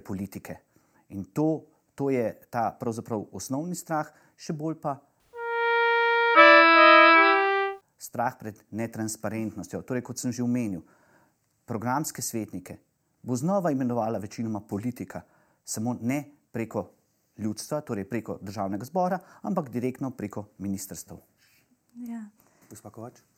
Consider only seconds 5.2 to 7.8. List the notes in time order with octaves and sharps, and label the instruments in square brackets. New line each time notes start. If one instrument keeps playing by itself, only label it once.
[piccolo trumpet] A#4
[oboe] E4 [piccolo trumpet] D5
[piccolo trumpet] D#5
G4